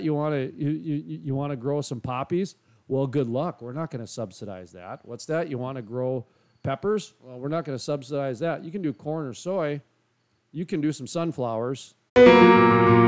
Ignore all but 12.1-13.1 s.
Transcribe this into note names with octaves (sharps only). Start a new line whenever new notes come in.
B3
F#3 A#3
F#3
A#2
A#2
A#2